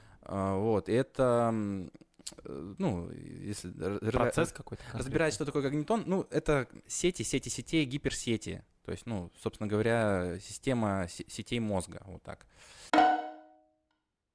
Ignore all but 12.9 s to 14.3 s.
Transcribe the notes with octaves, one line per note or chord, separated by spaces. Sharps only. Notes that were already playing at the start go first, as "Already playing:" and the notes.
D#4 F#5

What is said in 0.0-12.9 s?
А, Вот, и это, э, ну, если Процесс какой-то. разбирать, что такое когнитон, ну, это сети, сети сетей, гиперсети. То есть, ну, собственно говоря, система се- сетей мозга, вот так.